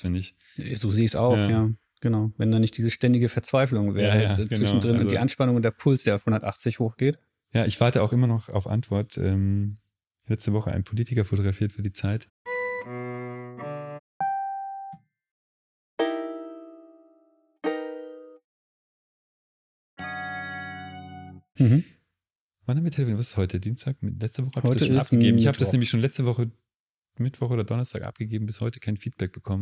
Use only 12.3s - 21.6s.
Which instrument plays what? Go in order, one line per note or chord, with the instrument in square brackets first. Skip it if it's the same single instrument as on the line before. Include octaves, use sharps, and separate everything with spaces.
[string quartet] B4
B2
D3
[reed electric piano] G5
[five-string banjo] D#4 E4 G4 A#4
D#4 G4 A#4 B4
[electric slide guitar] F#2 D3 D#5 [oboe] C#4 [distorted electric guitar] F#5